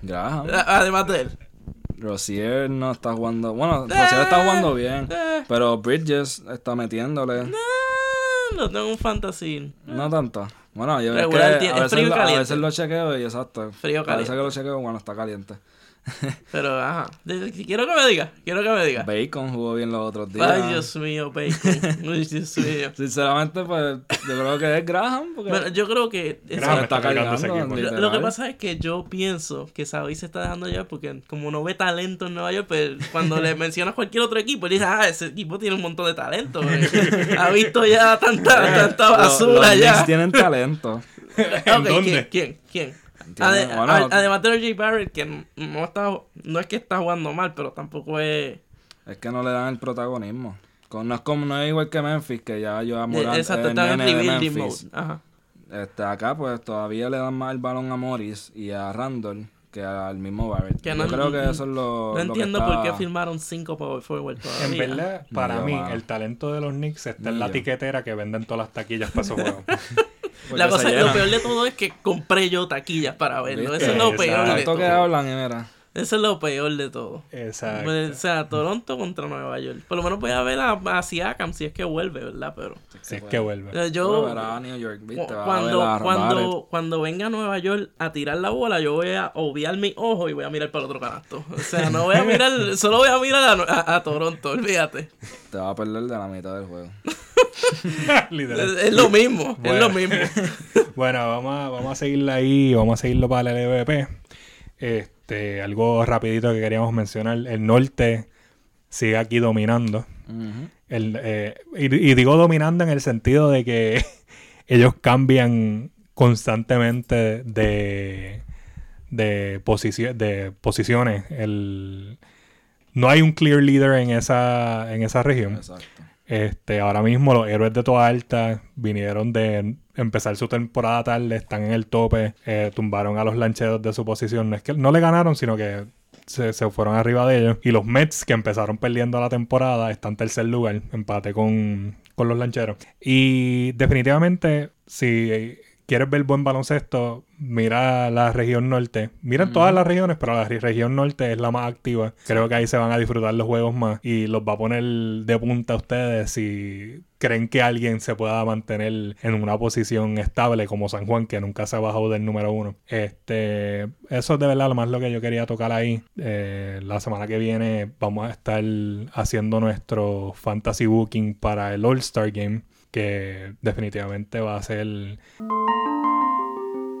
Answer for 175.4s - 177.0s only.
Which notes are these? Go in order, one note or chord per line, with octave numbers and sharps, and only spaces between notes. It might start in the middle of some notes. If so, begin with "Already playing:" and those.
Already playing: A3
A4 C6
A#3 A#5
D4 A#5
A#3 C6
C4 A#5
G4
G4
C4